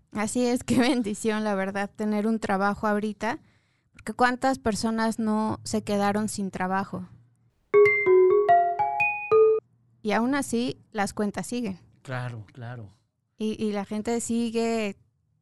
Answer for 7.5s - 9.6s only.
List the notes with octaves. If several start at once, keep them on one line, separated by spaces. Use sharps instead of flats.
G#4
C7
F#4
G#4
F5
G#5
D#7
A4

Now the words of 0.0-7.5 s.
Así es, qué bendición, la verdad, tener un trabajo ahorita, porque cuántas personas no se quedaron sin trabajo.